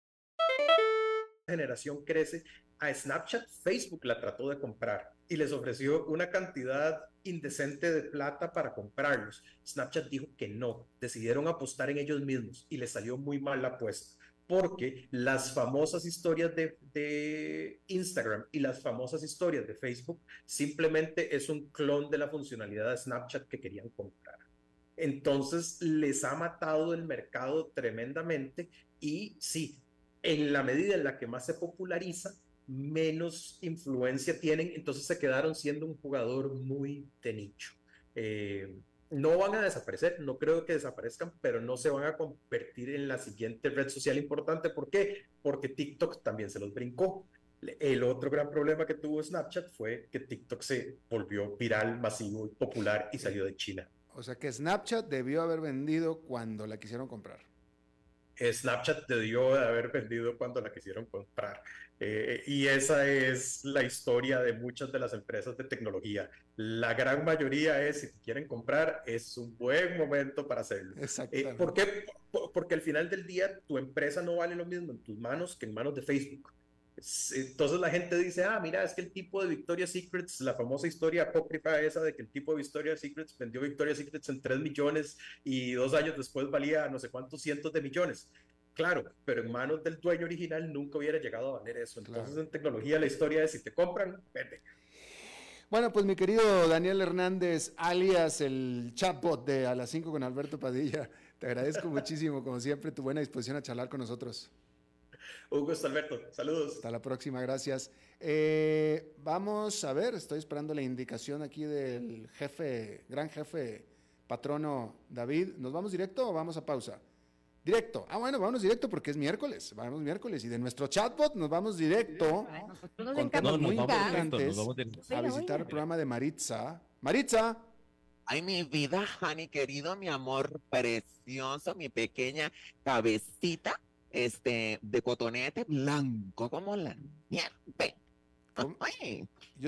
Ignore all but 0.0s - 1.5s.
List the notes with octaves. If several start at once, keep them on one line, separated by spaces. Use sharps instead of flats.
E5
C5
D5
E5
A4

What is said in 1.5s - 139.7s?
generación crece. A Snapchat Facebook la trató de comprar y les ofreció una cantidad indecente de plata para comprarlos. Snapchat dijo que no, decidieron apostar en ellos mismos y les salió muy mal la apuesta porque las famosas historias de, de, Instagram y las famosas historias de Facebook simplemente es un clon de la funcionalidad de Snapchat que querían comprar. Entonces les ha matado el mercado tremendamente y sí, en la medida en la que más se populariza, menos influencia tienen, entonces se quedaron siendo un jugador muy de nicho. Eh, no van a desaparecer, no creo que desaparezcan, pero no se van a convertir en la siguiente red social importante. ¿Por qué? Porque TikTok también se los brincó. El otro gran problema que tuvo Snapchat fue que TikTok se volvió viral, masivo, popular y salió de China. O sea que Snapchat debió haber vendido cuando la quisieron comprar. Snapchat debió de haber vendido cuando la quisieron comprar. Eh, y esa es la historia de muchas de las empresas de tecnología. La gran mayoría es, si quieren comprar, es un buen momento para hacerlo. Eh, ¿Por qué? Porque al final del día tu empresa no vale lo mismo en tus manos que en manos de Facebook. Entonces la gente dice, ah, mira, es que el tipo de Victoria's Secrets, la famosa historia apócrifa esa de que el tipo de Victoria's Secrets vendió Victoria's Secrets en 3 millones y dos años después valía no sé cuántos cientos de millones. Claro, pero en manos del dueño original nunca hubiera llegado a valer eso. Entonces en tecnología la historia es si te compran, vende. Bueno, pues mi querido Daniel Hernández, alias el chatbot de A las 5 con Alberto Padilla, te agradezco muchísimo, como siempre, tu buena disposición a charlar con nosotros. Un gusto, Alberto. Saludos. Hasta la próxima, gracias. Eh, vamos a ver, estoy esperando la indicación aquí del jefe, gran jefe, patrono David. ¿Nos vamos directo o vamos a pausa? Directo. Ah, bueno, vamos directo porque es miércoles. Vamos miércoles. Y de nuestro chatbot nos vamos directo con temas muy importantes a visitar el programa de Maritza. Maritza. Ay, mi vida, Hani, querido, mi amor precioso, mi pequeña cabecita este, de cotonete blanco como la nieve. Yo